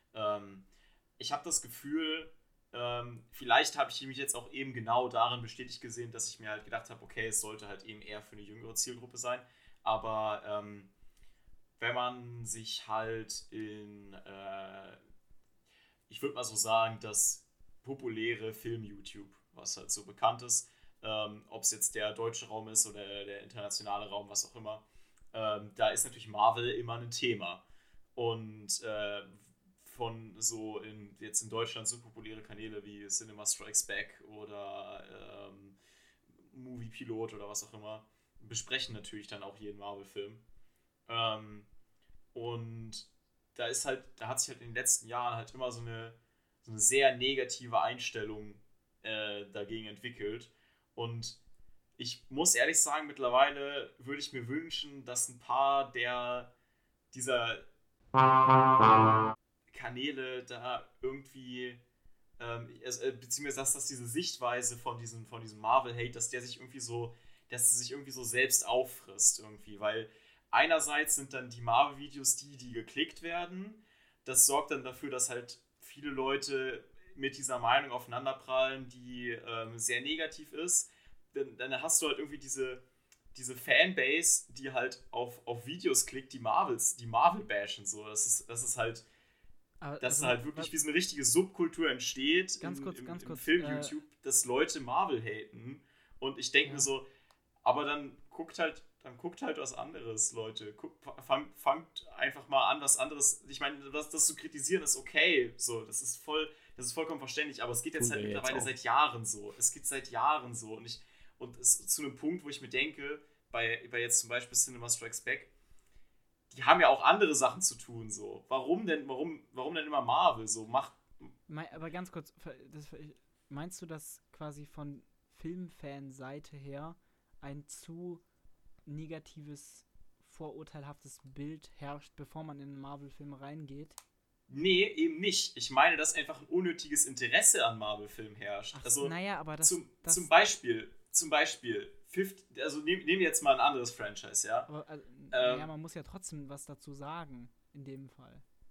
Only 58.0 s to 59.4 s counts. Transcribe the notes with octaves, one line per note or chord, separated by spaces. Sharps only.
C3
C3
A2